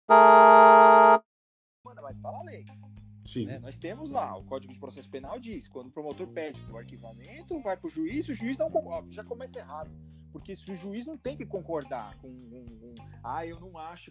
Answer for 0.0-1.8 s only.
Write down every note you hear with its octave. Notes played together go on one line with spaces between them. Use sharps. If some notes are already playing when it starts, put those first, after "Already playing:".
A3 G#4 A#4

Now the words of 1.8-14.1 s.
manda, mas tá na lei. Sim. Né? Nós temos lá, o Código de Processo Penal diz, quando o promotor pede o arquivamento, vai para o juiz, o juiz não concorda, já começa errado. Porque se o juiz não tem que concordar com um, um, ah, eu não acho